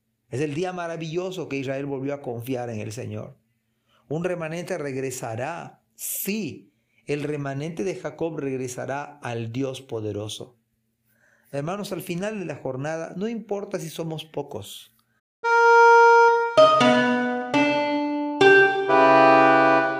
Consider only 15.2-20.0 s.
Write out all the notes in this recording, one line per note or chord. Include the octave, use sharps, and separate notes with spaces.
A#4
D#5
B3
D4
G4
C#3 E4 G4 B4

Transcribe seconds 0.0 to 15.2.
Es el día maravilloso que Israel volvió a confiar en el Señor. Un remanente regresará, sí, el remanente de Jacob regresará al Dios poderoso. Hermanos, al final de la jornada, no importa si somos pocos,